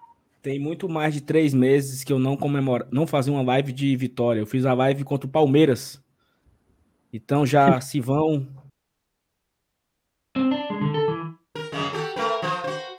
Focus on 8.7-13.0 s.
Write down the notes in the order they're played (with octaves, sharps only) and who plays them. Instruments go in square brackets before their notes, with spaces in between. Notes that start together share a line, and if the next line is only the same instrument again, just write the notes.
[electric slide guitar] C4
D4
G#3
D3
A4
E3
[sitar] A#4
F#2 C#3 G#3
F#4 G4 A4
A3 A#4 B4
F3 C5
F#4 C5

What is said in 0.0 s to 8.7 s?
Tem muito mais de três meses que eu não comemoro, não fazia uma live de vitória. Eu fiz a live contra o Palmeiras. Então já se vão